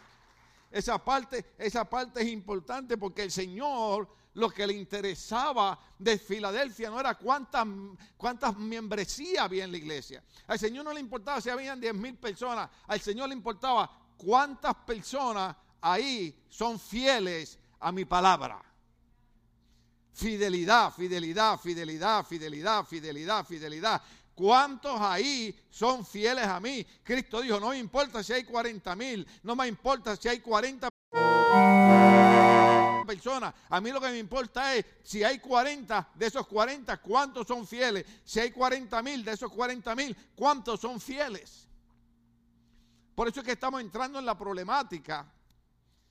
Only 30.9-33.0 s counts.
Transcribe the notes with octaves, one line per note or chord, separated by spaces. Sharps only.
A#2 E3 A#4
G3 F#5 B5
A#2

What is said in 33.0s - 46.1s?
personas. A mí lo que me importa es si hay 40 de esos 40, ¿cuántos son fieles? Si hay 40 mil de esos 40 mil, ¿cuántos son fieles? Por eso es que estamos entrando en la problemática